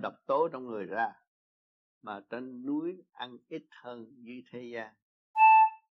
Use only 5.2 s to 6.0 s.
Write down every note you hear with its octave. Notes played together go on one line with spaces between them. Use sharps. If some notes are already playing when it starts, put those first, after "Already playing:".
A5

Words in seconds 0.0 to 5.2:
độc tố trong người ra. Mà trên núi ăn ít hơn dưới thế gian